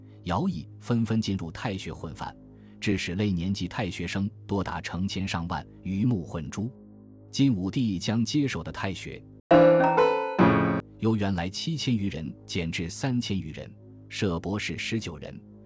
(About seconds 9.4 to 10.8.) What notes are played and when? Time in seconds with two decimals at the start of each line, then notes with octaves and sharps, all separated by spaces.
9.51 E3 D4 B4 C5 F5
9.80 C#4 A#5
9.97 A4 B4
10.39 F2 A2 C#3